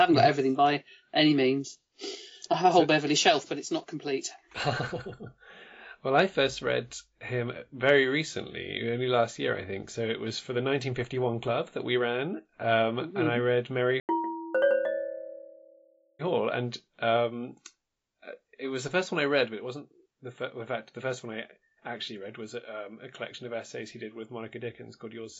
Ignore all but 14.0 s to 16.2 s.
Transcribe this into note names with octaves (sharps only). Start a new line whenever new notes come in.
E4
E4
C5
C#5
C5
D#5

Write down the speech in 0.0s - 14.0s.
haven't got everything by any means. I have a whole Beverley shelf, but it's not complete. well, I first read him very recently, only last year, I think. So it was for the 1951 club that we ran, um, and I read Merry